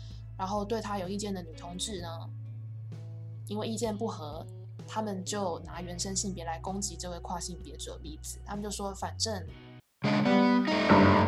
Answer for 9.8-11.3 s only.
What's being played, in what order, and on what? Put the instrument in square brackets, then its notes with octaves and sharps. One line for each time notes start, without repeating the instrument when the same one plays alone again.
[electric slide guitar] C#3 G#3 D4
[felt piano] G3 [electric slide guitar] B3
[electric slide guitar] A3 D#4
[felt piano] F#1 G2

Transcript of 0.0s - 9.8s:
然后对他有意见的女同志呢，因为意见不合，他们就拿原生性别来攻击这位跨性别者例子，他们就说反正。